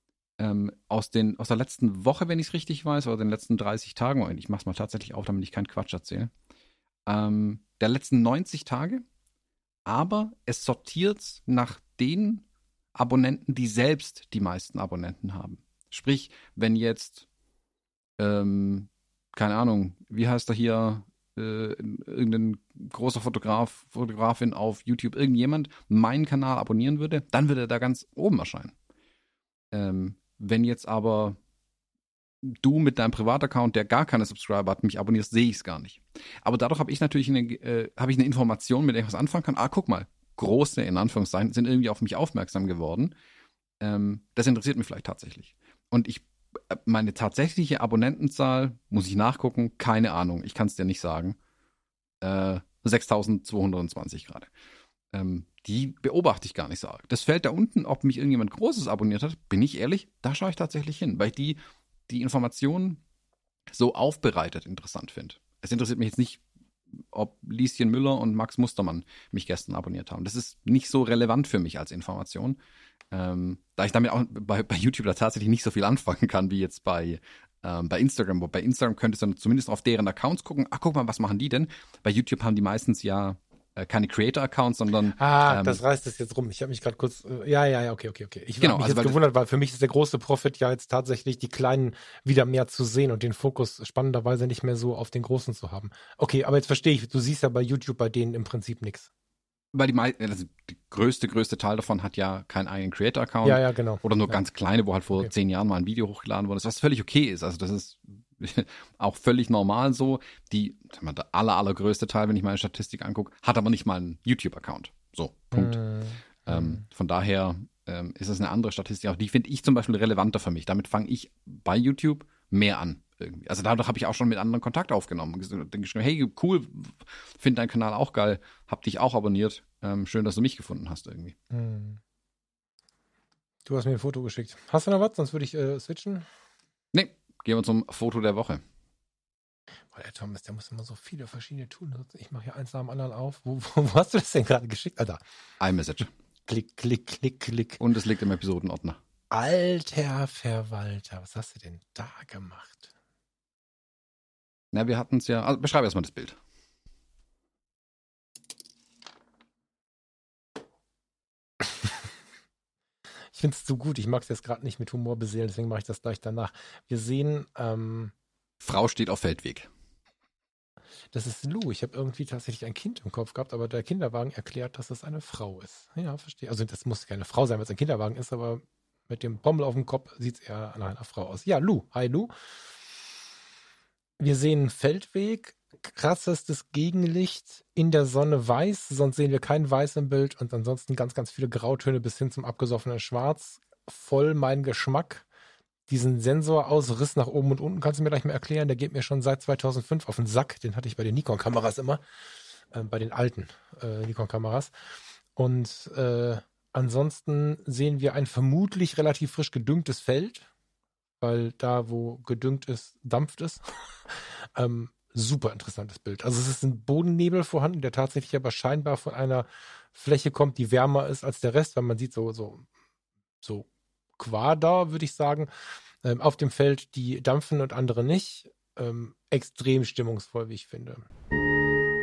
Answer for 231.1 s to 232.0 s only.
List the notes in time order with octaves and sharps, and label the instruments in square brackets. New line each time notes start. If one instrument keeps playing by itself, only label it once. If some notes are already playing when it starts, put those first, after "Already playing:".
[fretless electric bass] D2 [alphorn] G#4 [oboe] A#5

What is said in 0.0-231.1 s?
ähm, aus, den, aus der letzten Woche, wenn ich es richtig weiß, oder den letzten 30 Tagen, ich mache es mal tatsächlich auf, damit ich keinen Quatsch erzähle, ähm, der letzten 90 Tage, aber es sortiert nach den Abonnenten, die selbst die meisten Abonnenten haben. Sprich, wenn jetzt, ähm, keine Ahnung, wie heißt er hier, äh, irgendein großer Fotograf, Fotografin auf YouTube, irgendjemand meinen Kanal abonnieren würde, dann würde er da ganz oben erscheinen. Ähm, wenn jetzt aber du mit deinem Privataccount, der gar keine Subscriber hat, mich abonnierst, sehe ich es gar nicht. Aber dadurch habe ich natürlich eine, äh, habe ich eine Information, mit der ich was anfangen kann. Ah, guck mal, große, in Anführungszeichen, sind irgendwie auf mich aufmerksam geworden. Ähm, das interessiert mich vielleicht tatsächlich. Und ich, meine tatsächliche Abonnentenzahl, muss ich nachgucken, keine Ahnung, ich kann es dir nicht sagen. Äh, 6220 gerade. Ähm, die beobachte ich gar nicht so. Das fällt da unten, ob mich irgendjemand Großes abonniert hat, bin ich ehrlich, da schaue ich tatsächlich hin, weil ich die, die Informationen so aufbereitet interessant finde. Es interessiert mich jetzt nicht, ob Lieschen Müller und Max Mustermann mich gestern abonniert haben. Das ist nicht so relevant für mich als Information. Ähm, da ich damit auch bei, bei YouTube da tatsächlich nicht so viel anfangen kann, wie jetzt bei, ähm, bei Instagram. Wo bei Instagram könntest du dann zumindest auf deren Accounts gucken. Ach, guck mal, was machen die denn? Bei YouTube haben die meistens ja äh, keine Creator-Accounts, sondern ah, ähm, das reißt es jetzt rum. Ich habe mich gerade kurz, äh, ja, ja, ja, okay, okay, okay. Ich genau, habe mich also, jetzt gewundert, weil für mich ist der große Profit ja jetzt tatsächlich die Kleinen wieder mehr zu sehen und den Fokus spannenderweise nicht mehr so auf den Großen zu haben. Okay, aber jetzt verstehe ich. Du siehst ja bei YouTube bei denen im Prinzip nichts. Weil die, also die größte, größte Teil davon hat ja keinen eigenen Creator-Account. Ja, ja, genau. Oder nur ja. ganz kleine, wo halt vor okay. zehn Jahren mal ein Video hochgeladen wurde, was völlig okay ist. Also das ist auch völlig normal so. Die, mal, der aller, allergrößte Teil, wenn ich meine Statistik angucke, hat aber nicht mal einen YouTube-Account. So, Punkt. Mhm. Ähm, von daher ähm, ist es eine andere Statistik. Auch die finde ich zum Beispiel relevanter für mich. Damit fange ich bei YouTube mehr an. Irgendwie. Also dadurch habe ich auch schon mit anderen Kontakt aufgenommen. Und geschrieben, hey, cool, finde deinen Kanal auch geil, hab dich auch abonniert. Ähm, schön, dass du mich gefunden hast irgendwie. Mhm. Du hast mir ein Foto geschickt. Hast du noch was? Sonst würde ich äh, switchen. Nee, Gehen wir zum Foto der Woche. Boah, der Thomas, der muss immer so viele verschiedene tun. Ich mache hier eins nach dem anderen auf. Wo, wo, wo hast du das denn gerade geschickt? Alter. iMessage. Klick, klick, klick, klick. Und es liegt im Episodenordner. Alter Verwalter, was hast du denn da gemacht? Na, wir hatten es ja. Also beschreibe erstmal das Bild. finde es so gut. Ich mag es jetzt gerade nicht mit Humor beseelen, deswegen mache ich das gleich danach. Wir sehen. Ähm, Frau steht auf Feldweg. Das ist Lou. Ich habe irgendwie tatsächlich ein Kind im Kopf gehabt, aber der Kinderwagen erklärt, dass es eine Frau ist. Ja, verstehe. Also das muss keine Frau sein, weil es ein Kinderwagen ist, aber mit dem Bommel auf dem Kopf sieht es eher nach einer Frau aus. Ja, Lou. Hi, Lou. Wir sehen Feldweg krassestes Gegenlicht in der Sonne weiß, sonst sehen wir kein Weiß im Bild und ansonsten ganz, ganz viele Grautöne bis hin zum abgesoffenen Schwarz. Voll mein Geschmack. Diesen Sensor aus Riss nach oben und unten kannst du mir gleich mal erklären. Der geht mir schon seit 2005 auf den Sack. Den hatte ich bei den Nikon-Kameras immer. Äh, bei den alten äh, Nikon-Kameras. Und äh, ansonsten sehen wir ein vermutlich relativ frisch gedüngtes Feld, weil da, wo gedüngt ist, dampft es. ähm, super interessantes Bild. Also es ist ein Bodennebel vorhanden, der tatsächlich aber scheinbar von einer Fläche kommt, die wärmer ist als der Rest, weil man sieht so, so, so Quader, würde ich sagen, ähm, auf dem Feld, die dampfen und andere nicht. Ähm, extrem stimmungsvoll, wie ich finde.